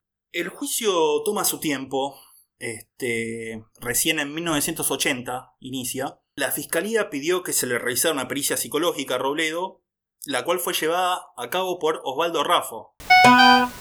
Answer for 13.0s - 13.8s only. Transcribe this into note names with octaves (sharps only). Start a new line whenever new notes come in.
F#5
B3
G5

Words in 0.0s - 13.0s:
El juicio toma su tiempo. Este, recién en 1980 inicia. La fiscalía pidió que se le realizara una pericia psicológica a Robledo, la cual fue llevada a cabo por Osvaldo Raffo.